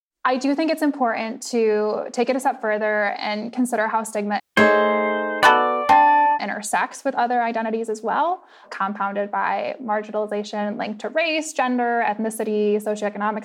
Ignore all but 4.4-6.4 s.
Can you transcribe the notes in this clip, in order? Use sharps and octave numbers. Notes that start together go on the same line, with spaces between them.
A3 D#4 G#4 C5 C#5
B3 F#4 A4 D5
C4 D4 A5 A6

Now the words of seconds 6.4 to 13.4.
intersects with other identities as well, compounded by marginalization linked to race, gender, ethnicity, socioeconomic